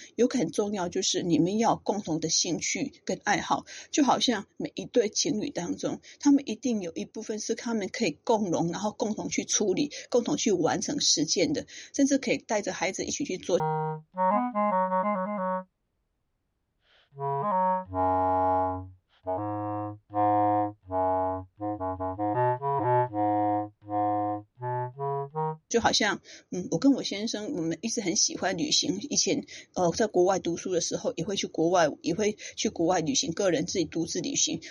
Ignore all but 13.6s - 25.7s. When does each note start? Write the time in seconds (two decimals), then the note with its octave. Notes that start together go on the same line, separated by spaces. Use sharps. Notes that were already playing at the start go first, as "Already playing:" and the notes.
Already playing: D#3
14.16 F#3
14.31 G#3
14.34 B3
14.54 G#3
14.71 F#3
14.90 F#3
15.03 G#3
15.15 F#3
15.26 G#3
15.38 F#3
17.14 C#3
17.43 G#3
17.51 F#3
17.88 F#2
19.26 F#2
19.38 G#2
20.12 G#2
20.86 F#2
21.60 G#2
21.79 F#2
21.98 F#2
22.17 G#2
22.35 B2
22.59 C#3
22.80 G#2
22.84 B2
23.09 G#2
23.84 G#2
24.59 B2
24.96 C#3
25.33 D#3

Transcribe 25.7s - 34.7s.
就好像，嗯，我跟我先生，我们一直很喜欢旅行。以前，呃，在国外读书的时候，也会去国外，也会去国外旅行，个人自己独自旅行。